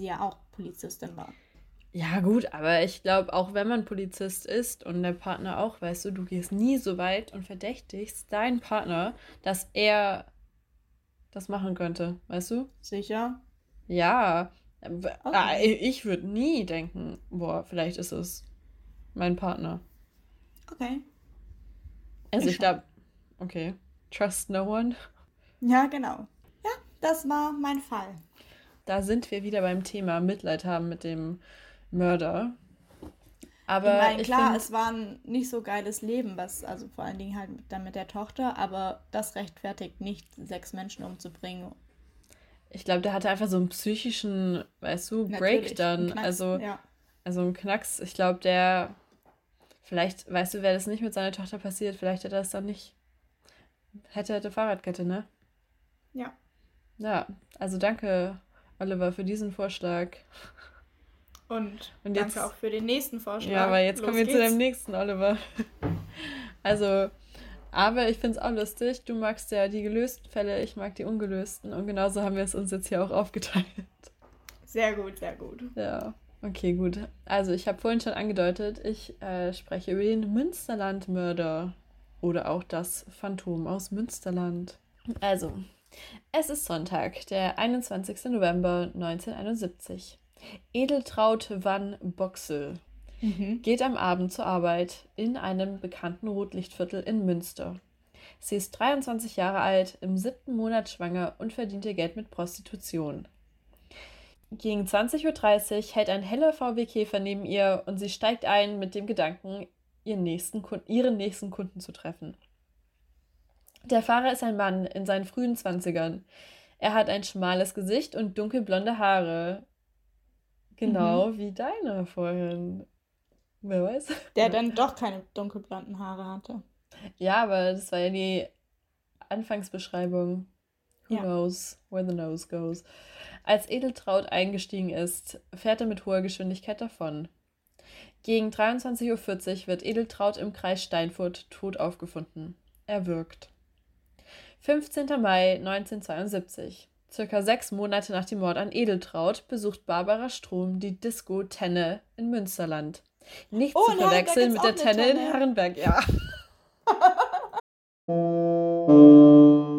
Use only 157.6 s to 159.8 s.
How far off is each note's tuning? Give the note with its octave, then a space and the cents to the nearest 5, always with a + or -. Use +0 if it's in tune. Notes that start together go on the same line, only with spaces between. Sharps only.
E3 +45
D3 +5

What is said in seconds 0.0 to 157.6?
ja auch Polizistin war. Ja, gut, aber ich glaube, auch wenn man Polizist ist und der Partner auch, weißt du, du gehst nie so weit und verdächtigst deinen Partner, dass er das machen könnte, weißt du? Sicher? Ja. Okay. Ich würde nie denken, boah, vielleicht ist es mein Partner. Okay. Also ich, ich glaube, okay. Trust no one. Ja, genau. Ja, das war mein Fall. Da sind wir wieder beim Thema Mitleid haben mit dem Mörder. Aber ich meine, klar, find, es war ein nicht so geiles Leben, was, also vor allen Dingen halt dann mit der Tochter, aber das rechtfertigt nicht, sechs Menschen umzubringen. Ich glaube, der hatte einfach so einen psychischen, weißt du, Break dann. also, ja. also ein Knacks. Ich glaube, der Vielleicht, weißt du, wäre das nicht mit seiner Tochter passiert, vielleicht hätte er es dann nicht. Hätte, hätte Fahrradkette, ne? Ja. Ja, also danke, Oliver, für diesen Vorschlag. Und, Und danke auch für den nächsten Vorschlag. Ja, aber jetzt Los kommen wir geht's. zu dem nächsten, Oliver. also, aber ich finde es auch lustig. Du magst ja die gelösten Fälle, ich mag die ungelösten. Und genauso haben wir es uns jetzt hier auch aufgeteilt. Sehr gut, sehr gut. Ja. Okay, gut. Also ich habe vorhin schon angedeutet, ich äh, spreche über den Münsterland-Mörder oder auch das Phantom aus Münsterland. Also, es ist Sonntag, der 21. November 1971. Edeltraut van Boxel mhm. geht am Abend zur Arbeit in einem bekannten Rotlichtviertel in Münster. Sie ist 23 Jahre alt, im siebten Monat schwanger und verdient ihr Geld mit Prostitution. Gegen 20.30 Uhr hält ein heller VW-Käfer neben ihr und sie steigt ein mit dem Gedanken, ihren nächsten, ihren nächsten Kunden zu treffen. Der Fahrer ist ein Mann in seinen frühen Zwanzigern. Er hat ein schmales Gesicht und dunkelblonde Haare. Genau mhm. wie deine vorhin. Wer weiß? Der dann doch keine dunkelblonden Haare hatte. Ja, aber das war ja die Anfangsbeschreibung. Who ja. knows where the nose goes. Als Edeltraut eingestiegen ist, fährt er mit hoher Geschwindigkeit davon. Gegen 23.40 Uhr wird Edeltraut im Kreis Steinfurt tot aufgefunden. Er wirkt. 15. Mai 1972. Circa sechs Monate nach dem Mord an Edeltraut besucht Barbara Strom die Disco Tenne in Münsterland. Nicht oh, zu verwechseln mit der Tenne, Tenne in Herrenberg, ja.